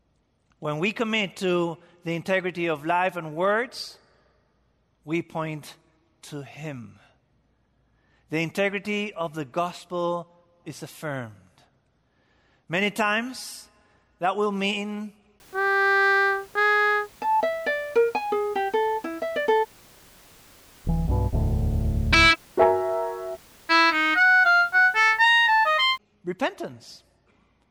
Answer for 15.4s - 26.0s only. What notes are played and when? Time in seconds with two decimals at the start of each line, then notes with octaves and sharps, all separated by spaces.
15.56 G4
16.56 G#4
17.22 A5
17.43 E5
17.66 D5
17.96 A#4
18.15 G#5
18.32 G#4
18.55 G4
18.74 A4
19.04 E4
19.22 E5
19.36 D5
19.48 A4
20.86 D1 E3
21.07 B1 G2 B2
21.32 E1 D2 A2
22.14 E4
22.57 F#4 A#4 E5 G#5 A#5
23.69 E4
23.92 D#4
24.16 F#5
24.45 F5
24.73 F#5
24.95 A4
25.19 A#5
25.48 A5
25.66 D#5
25.79 C6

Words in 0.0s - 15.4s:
When we commit to the integrity of life and words, we point to him. The integrity of the gospel is affirmed. Many times, that will mean